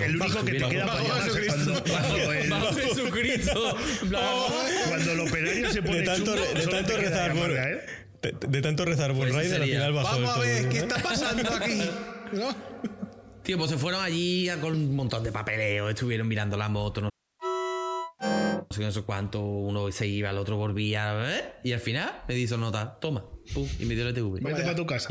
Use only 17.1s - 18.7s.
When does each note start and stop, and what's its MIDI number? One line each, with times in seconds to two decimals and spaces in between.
17.42 17.98 66
17.42 18.04 76
17.42 18.04 83
18.22 18.59 43
18.22 18.53 51
18.22 18.59 52
18.22 18.59 54
18.22 18.51 56
18.22 18.53 58
18.22 18.58 72
18.22 18.53 79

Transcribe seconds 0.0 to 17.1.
El único que te Bajo- queda cuando el- Bajo Jesucristo. cuando el operario se pone De tanto, chungo, de tanto rezar por, ¿eh? de, de tanto rezar por Pues Raider, al final bajó Vamos a ver, ¿no? ¿qué está pasando aquí? ¿No? Tío, pues se fueron allí con un montón de papeleo, estuvieron mirando la moto, no